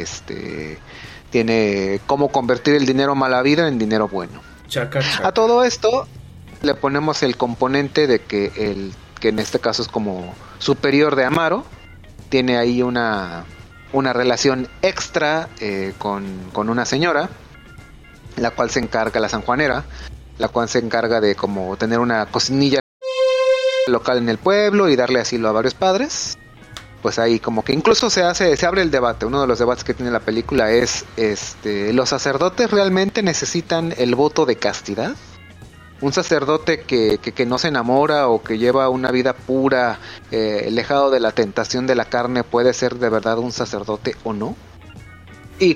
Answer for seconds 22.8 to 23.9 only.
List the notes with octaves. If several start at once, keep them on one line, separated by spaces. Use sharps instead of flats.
C5